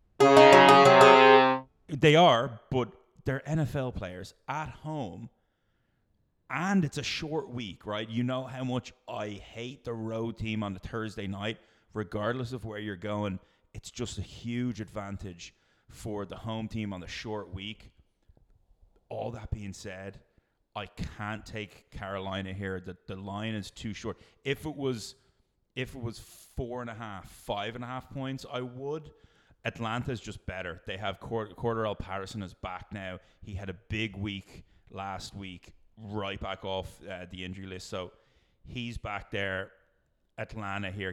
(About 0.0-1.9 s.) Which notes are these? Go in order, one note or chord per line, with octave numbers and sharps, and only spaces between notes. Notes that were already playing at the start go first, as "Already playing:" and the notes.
C#3 G#4
D#4
F#3
G#4
C3 F#3
G#4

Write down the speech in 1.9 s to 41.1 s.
They are, but they're NFL players at home. And it's a short week, right? You know how much I hate the road team on the Thursday night, regardless of where you're going. It's just a huge advantage for the home team on the short week. All that being said, I can't take Carolina here. The the line is too short. If it was if it was four and a half, five and a half points, I would. Atlanta's just better. They have Cord- Patterson is back now. He had a big week last week, right back off uh, the injury list. So he's back there. Atlanta here.